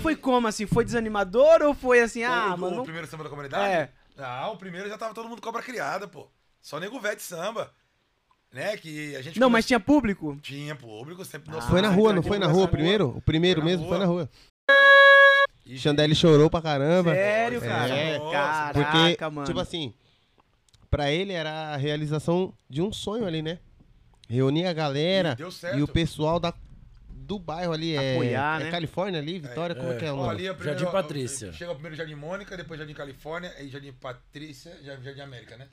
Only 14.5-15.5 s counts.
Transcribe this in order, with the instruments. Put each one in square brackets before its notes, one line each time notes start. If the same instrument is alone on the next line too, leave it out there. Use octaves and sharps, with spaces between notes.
[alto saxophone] C#5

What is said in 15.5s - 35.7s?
E- Xandele chorou pra caramba. Sério, Foi, cara? É. Nossa, Porque, Caraca, mano. tipo assim, pra ele era a realização de um sonho ali, né? Reunir a galera E e o pessoal da, do bairro ali. É, Apoiar, é né? Califórnia ali, Vitória, como é, que é o nome? ali a Jardim Patrícia. Chega primeiro Jardim Mônica, depois Jardim Califórnia, aí Jardim Patrícia, já- Jardim América, né?